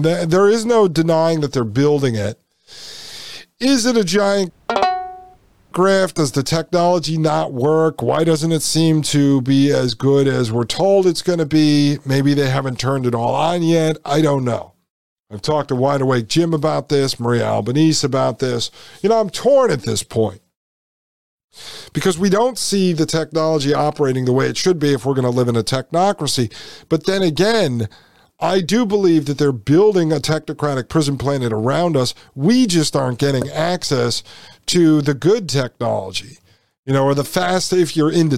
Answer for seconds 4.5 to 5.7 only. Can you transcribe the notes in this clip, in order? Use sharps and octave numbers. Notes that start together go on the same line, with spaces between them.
A#3
G3
F#4